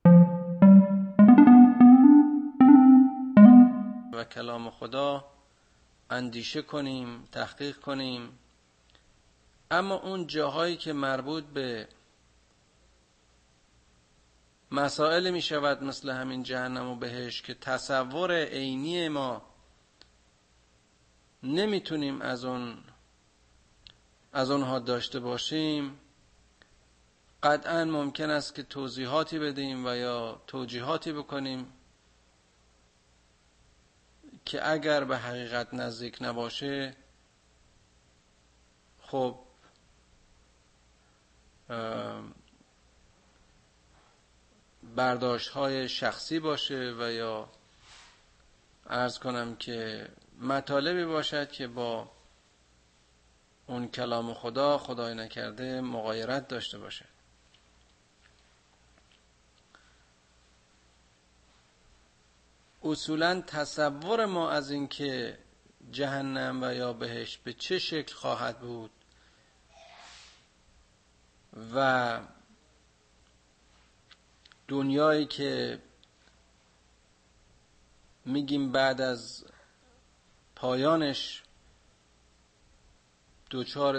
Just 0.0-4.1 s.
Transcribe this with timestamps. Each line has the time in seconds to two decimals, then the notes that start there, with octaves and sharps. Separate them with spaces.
0.05 F3
0.62 G3
1.19 G#3
1.28 B3
1.38 D4
1.47 B3
1.80 B3
1.92 C4
2.04 D4
2.60 C4
2.68 D4
2.75 C4
3.37 G#3
3.45 B3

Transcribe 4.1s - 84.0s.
و کلام خدا اندیشه کنیم تحقیق کنیم. اما اون جاهایی که مربوط به مسائل می شود مثل همین جهنم و بهش که تصور عینی ما نمی‌تونیم از اون از اونها داشته باشیم قطعا ممکن است که توضیحاتی بدیم و یا توجیهاتی بکنیم که اگر به حقیقت نزدیک نباشه خب برداشت های شخصی باشه و یا ارز کنم که مطالبی باشد که با اون کلام خدا خدای نکرده مغایرت داشته باشه اصولا تصور ما از اینکه جهنم و یا بهش به چه شکل خواهد بود و دنیایی که میگیم بعد از پایانش دوچار